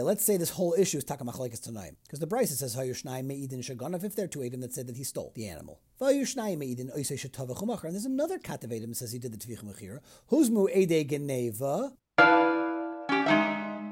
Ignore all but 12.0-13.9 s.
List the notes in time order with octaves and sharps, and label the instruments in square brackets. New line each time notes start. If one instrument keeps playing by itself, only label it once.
[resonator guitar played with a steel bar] E4 B4 A5 [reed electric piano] D5 F5
[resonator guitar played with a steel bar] C#4 G4
G#3 D#4 E5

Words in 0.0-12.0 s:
Let's say this whole issue is takamachlekes tonight, because the Brisa says hayushnai meidin shaganov if there are two edim that said that he stole the animal. And there's another katavedim says he did the tvich mechira. Huzmu ede geneva.